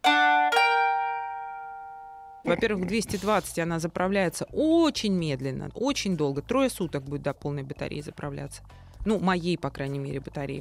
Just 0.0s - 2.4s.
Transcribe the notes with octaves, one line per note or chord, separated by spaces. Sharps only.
D4 F#5
A#4 G5